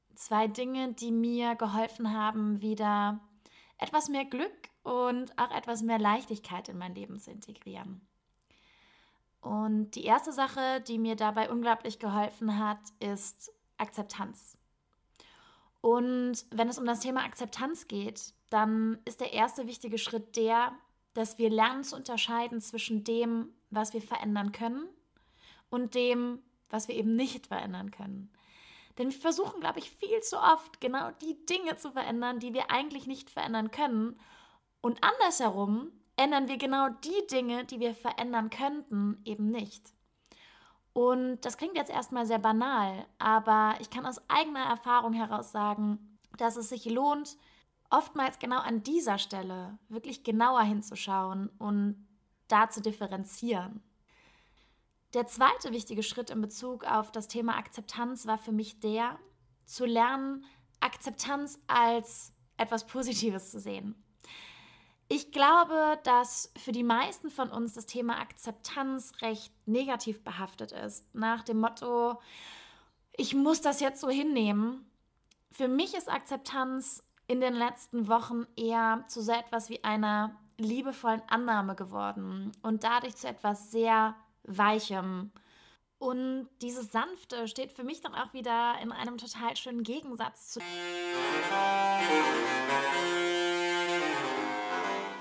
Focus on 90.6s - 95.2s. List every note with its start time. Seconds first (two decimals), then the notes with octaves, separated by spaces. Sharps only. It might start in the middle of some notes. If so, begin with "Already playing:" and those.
Already playing: F3
91.13 C3
91.22 C#3
91.30 D#3
91.40 F3
91.49 G3
91.99 F3
92.08 D#3
92.20 C3
92.32 A#2
92.44 C3
92.67 C#3
92.80 C#3
92.91 F3
93.86 F3
93.99 D#3
94.10 C#3
94.22 C3
94.34 G#2
94.69 F2
94.81 G2